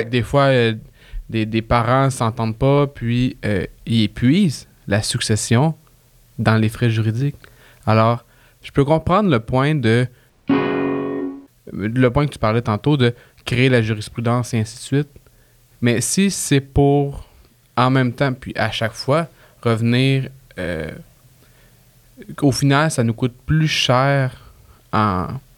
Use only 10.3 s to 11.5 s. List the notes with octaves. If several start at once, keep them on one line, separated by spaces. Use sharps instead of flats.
C#4 F#4 G#4 B4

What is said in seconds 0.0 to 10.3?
Des fois, euh, des, des parents s'entendent pas, puis euh, ils épuisent la succession dans les frais juridiques. Alors, je peux comprendre le point de